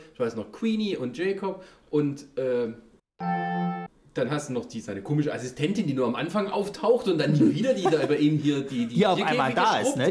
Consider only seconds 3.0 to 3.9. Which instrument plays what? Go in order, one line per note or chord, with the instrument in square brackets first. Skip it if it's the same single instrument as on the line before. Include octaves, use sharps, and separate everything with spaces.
[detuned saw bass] F3 [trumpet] A4 [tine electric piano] F5 G5